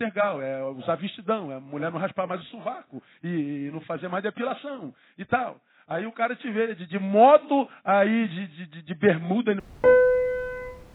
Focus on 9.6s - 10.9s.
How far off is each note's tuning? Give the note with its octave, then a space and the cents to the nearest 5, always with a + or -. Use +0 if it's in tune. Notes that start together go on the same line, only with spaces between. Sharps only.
B4 +30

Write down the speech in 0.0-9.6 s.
tergal. É usar vestidão. É mulher não raspar mais o sovaco. E, e não fazer mais depilação. E tal. Aí o cara te vê de, de moto aí, de, de, de bermuda indo